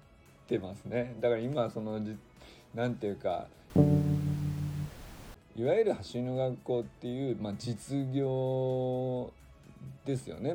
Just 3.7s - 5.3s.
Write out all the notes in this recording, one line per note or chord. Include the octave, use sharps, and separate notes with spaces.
F#2 D3